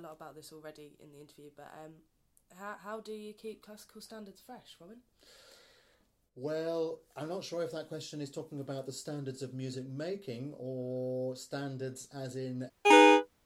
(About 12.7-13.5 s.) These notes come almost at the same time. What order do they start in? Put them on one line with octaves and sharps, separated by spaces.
G#4 D#4 B4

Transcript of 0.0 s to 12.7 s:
lot about this already in the interview, but um, how how do you keep classical standards fresh, Robin? Well, I'm not sure if that question is talking about the standards of music making or standards as in